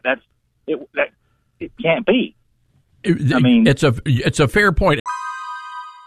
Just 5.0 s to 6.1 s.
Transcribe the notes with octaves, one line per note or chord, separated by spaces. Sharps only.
B5 C6 D#6 G6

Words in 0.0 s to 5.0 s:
That's it. That it can't be. I mean, it's a it's a fair point.